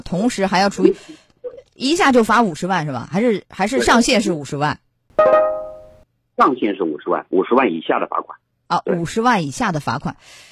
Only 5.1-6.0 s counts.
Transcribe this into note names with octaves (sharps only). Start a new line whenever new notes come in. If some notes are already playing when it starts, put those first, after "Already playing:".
D#5
C5
D#5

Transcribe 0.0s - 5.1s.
同时还要处理，一下就罚五十万是吧？还是还是上限是五十万？